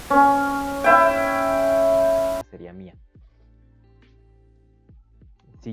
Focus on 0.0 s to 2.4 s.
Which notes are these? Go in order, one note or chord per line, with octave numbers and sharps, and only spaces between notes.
C#4
E4 G5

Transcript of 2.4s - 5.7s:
sería mía. Si